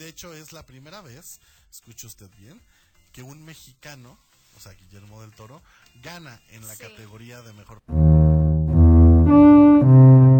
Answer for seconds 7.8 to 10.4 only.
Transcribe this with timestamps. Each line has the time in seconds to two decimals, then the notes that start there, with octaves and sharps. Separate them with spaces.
7.92 D#2
8.71 E2
9.30 D4
9.86 C3